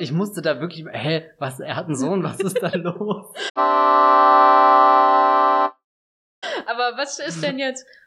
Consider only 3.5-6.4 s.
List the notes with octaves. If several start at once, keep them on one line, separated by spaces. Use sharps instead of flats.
C4 D4 G4 E5